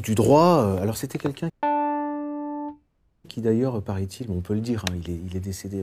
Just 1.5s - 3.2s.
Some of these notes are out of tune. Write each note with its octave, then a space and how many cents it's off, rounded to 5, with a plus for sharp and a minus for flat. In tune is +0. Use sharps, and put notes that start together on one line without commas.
D4 +0 A5 +0